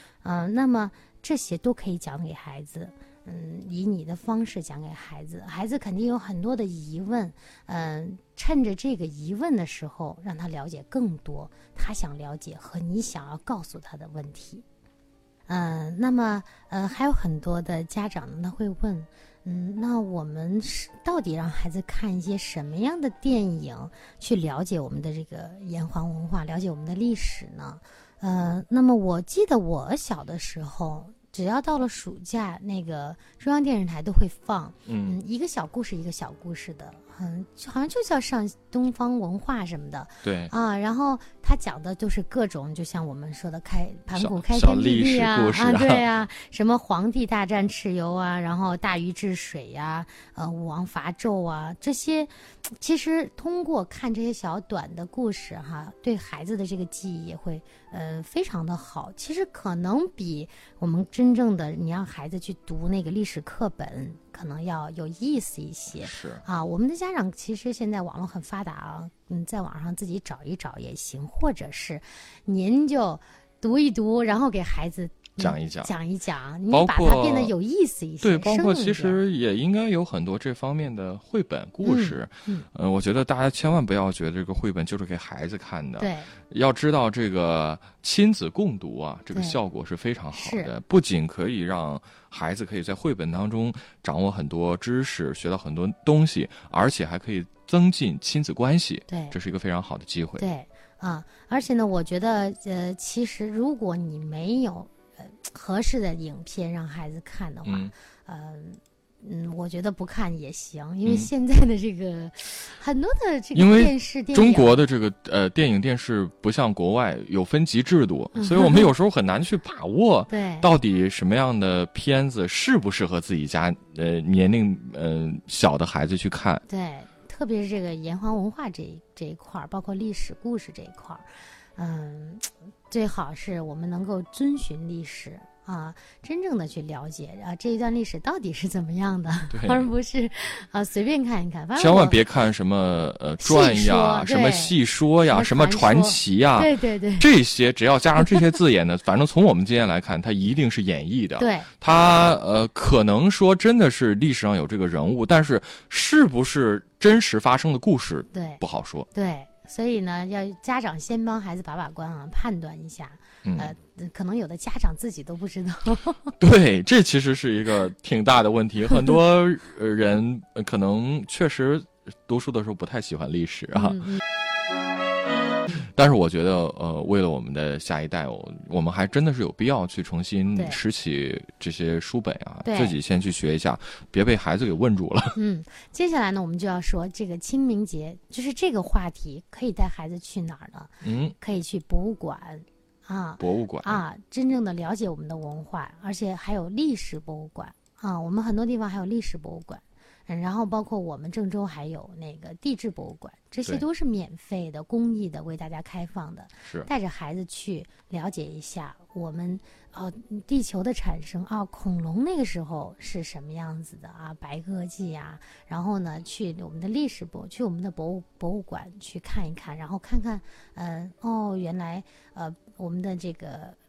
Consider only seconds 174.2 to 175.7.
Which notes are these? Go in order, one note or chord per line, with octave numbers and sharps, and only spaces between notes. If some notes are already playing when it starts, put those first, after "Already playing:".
Already playing: E5 G#5
F#3 C#4
C#5 E5
E3 A#3 C#4 B4 D#5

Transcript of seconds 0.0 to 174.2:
嗯，那么这些都可以讲给孩子，嗯，以你的方式讲给孩子，孩子肯定有很多的疑问，嗯，趁着这个疑问的时候，让他了解更多他想了解和你想要告诉他的问题，嗯，那么，呃，还有很多的家长呢他会问，嗯，那我们是到底让孩子看一些什么样的电影，去了解我们的这个炎黄文化，了解我们的历史呢？呃，那么我记得我小的时候，只要到了暑假，那个中央电视台都会放，嗯，一个小故事一个小故事的，嗯，好像就叫上东方文化什么的，对啊，然后他讲的就是各种，就像我们说的开盘古开天辟地啊，啊，对啊，什么皇帝大战蚩尤啊，然后大禹治水呀，呃，武王伐纣啊，这些。其实通过看这些小短的故事，哈，对孩子的这个记忆也会，呃，非常的好。其实可能比我们真真正的你让孩子去读那个历史课本，可能要有意思一些。是啊，我们的家长其实现在网络很发达啊，嗯，在网上自己找一找也行，或者是您就读一读，然后给孩子。讲一讲，讲一讲，你把它变得有意思一些。对，包括其实也应该有很多这方面的绘本故事。嗯呃，我觉得大家千万不要觉得这个绘本就是给孩子看的。，对要知道这个亲子共读啊，这个效果是非常好的是。不仅可以让孩子可以在绘本当中掌握很多知识，学到很多东西，而且还可以增进亲子关系。对这是一个非常好的机会。对啊，而且呢，我觉得呃，其实如果你没有呃合适的影片让孩子看的话，嗯，呃。嗯，我觉得不看也行，因为嗯。现在的这个、很多的这个因为电视电影，中国的这个呃电影电视不像国外有分级制度，嗯。所以我们有时候很难去把握 对。到底什么样的片子适不适合自己家呃年龄呃小的孩子去看。对，特别是这个炎黄文化这一这一块儿，包括历史故事这一块儿，嗯，最好是我们能够遵循历史啊，真正的去了解啊这一段历史到底是怎么样的，对。而不是啊随便看一看。千万别看什么呃传呀、什么戏说呀、什么传奇呀，对对对。这些只要加上这些字眼呢， 反正从我们经验来看，它一定是演绎的。对。它呃可能说真的是历史上有这个人物，但是是不是真实发生的故事对。不好说。对，所以呢，要家长先帮孩子把把关啊，判断一下。嗯，呃，可能有的家长自己都不知道。对，这其实是一个挺大的问题。很多呃人呃可能确实读书的时候不太喜欢历史啊，